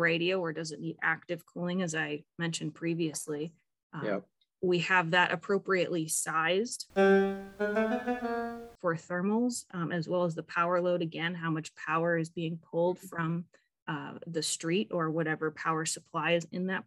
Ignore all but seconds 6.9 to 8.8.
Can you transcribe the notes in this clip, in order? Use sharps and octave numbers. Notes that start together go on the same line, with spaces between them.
G3
G#3
A3
B3
B3
A#3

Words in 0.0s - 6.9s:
radio or does it need active cooling as i mentioned previously um, yep we have that appropriately sized